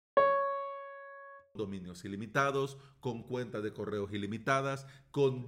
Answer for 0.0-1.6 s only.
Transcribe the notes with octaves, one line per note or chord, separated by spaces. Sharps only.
C#5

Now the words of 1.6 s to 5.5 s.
dominios ilimitados, con cuentas de correos ilimitadas, con